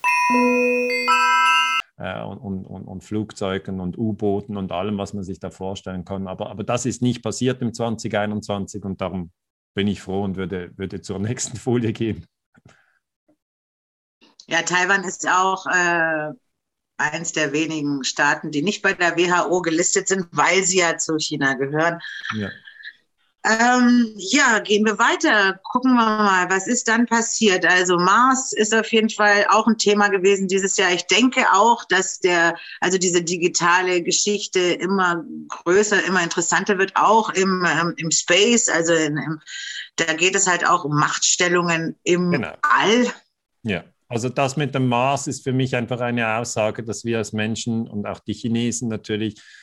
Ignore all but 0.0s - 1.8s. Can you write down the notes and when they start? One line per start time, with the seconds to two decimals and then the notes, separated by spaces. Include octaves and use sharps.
0.04 B5 A#6 C7 D#7 E7
0.30 B3 B4
0.90 C7
1.08 B5 E6 G6 C7 E7
1.46 E7 F7